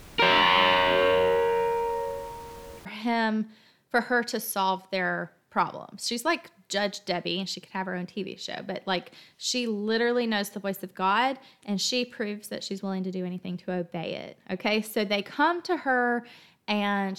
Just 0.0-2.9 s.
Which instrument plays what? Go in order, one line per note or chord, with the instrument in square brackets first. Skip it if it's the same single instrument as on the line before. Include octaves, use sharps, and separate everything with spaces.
[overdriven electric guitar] A#4 C#5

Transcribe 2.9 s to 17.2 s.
him, for her to solve their problems. She's like Judge Debbie, and she could have her own TV show, but like she literally knows the voice of God and she proves that she's willing to do anything to obey it. Okay, so they come to her and